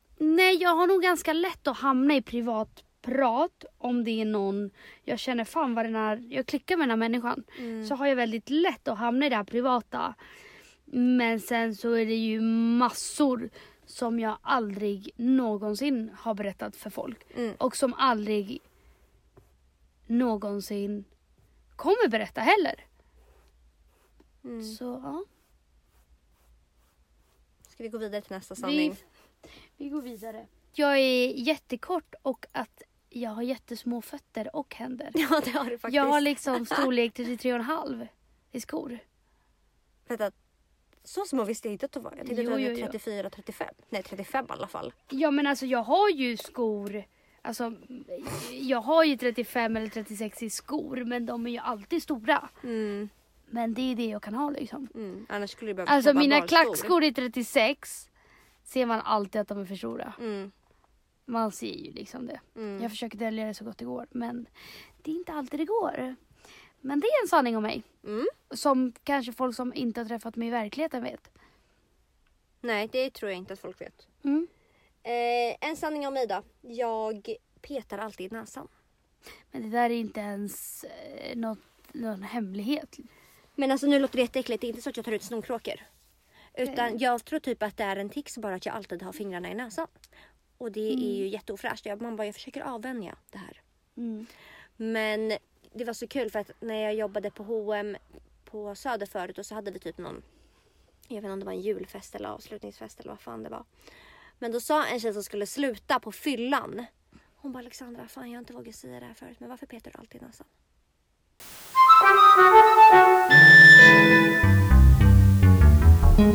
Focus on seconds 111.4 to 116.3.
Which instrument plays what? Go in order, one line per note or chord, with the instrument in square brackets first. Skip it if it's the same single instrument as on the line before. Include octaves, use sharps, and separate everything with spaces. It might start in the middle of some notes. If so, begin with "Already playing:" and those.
[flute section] C6
E6
G4
D#6
F#4
A4
E6
A5
F#4
[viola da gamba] D3 E3 [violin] A6
[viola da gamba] G#3 E4 B4
[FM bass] G2
C2
G2
F#2
D2
E2
D1
G#3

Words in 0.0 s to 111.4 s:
Nej, jag har nog ganska lätt att hamna i privatprat om det är någon jag känner fan vad den här, jag klickar med den här människan. Mm. Så har jag väldigt lätt att hamna i det här privata. Men sen så är det ju massor som jag aldrig någonsin har berättat för folk. Mm. Och som aldrig någonsin kommer berätta heller. Mm. Så ja, Ska vi gå vidare till nästa sanning? vi, vi går vidare. Jag är jättekort och att jag har jättesmå fötter och händer. Ja det har du faktiskt. Jag har liksom storlek 33,5 i skor. Vänta, så små visste jag inte att du var. Jag tänkte Jo, att du hade jo. 34, 35. Nej 35 i alla fall. Ja men alltså jag har ju skor. Alltså jag har ju 35 eller 36 i skor men de är ju alltid stora. Mm. Men det är det jag kan ha liksom. Mm. Annars skulle du behöva Alltså mina klackskor i 36 ser man alltid att de är för stora. Mm. Man ser ju liksom det. Mm. Jag försöker dölja det så gott det går men det är inte alltid det går. Men det är en sanning om mig. Mm. Som kanske folk som inte har träffat mig i verkligheten vet. Nej det tror jag inte att folk vet. Mm. Eh, en sanning om mig då. Jag petar alltid i näsan. Men det där är inte ens eh, något, någon hemlighet. Men alltså nu låter det jätteäckligt. Det är inte så att jag tar ut snorkråkor. Utan jag tror typ att det är en tics bara att jag alltid har fingrarna i näsan. Och det är ju jätteofräscht. Jag, man bara, jag försöker avvänja det här. Mm. Men det var så kul för att när jag jobbade på H&M på Söder förut och så hade vi typ någon, jag vet inte om det var en julfest eller avslutningsfest eller vad fan det var. Men då sa en tjej som skulle sluta på fyllan. Hon bara Alexandra, fan jag har inte vågat säga det här förut men varför petar du alltid i näsan?